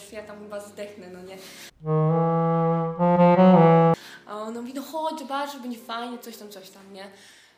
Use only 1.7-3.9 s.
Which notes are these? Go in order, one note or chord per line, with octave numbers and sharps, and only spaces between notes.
D#3
E3
F3
F3
F#3
E3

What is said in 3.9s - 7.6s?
A ona mówi, no chodź, zobacz, będzie fajnie, coś tam, coś tam, nie.